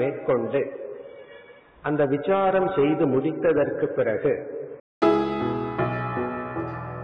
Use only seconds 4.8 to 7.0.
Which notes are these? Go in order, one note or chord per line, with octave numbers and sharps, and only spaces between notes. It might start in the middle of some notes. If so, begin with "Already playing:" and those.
C#2 E4 G#4
B2
B1
B2
E2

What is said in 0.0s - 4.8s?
மேற்கொண்டு அந்த விசாரம் செய்து முடித்ததற்கு பிறகு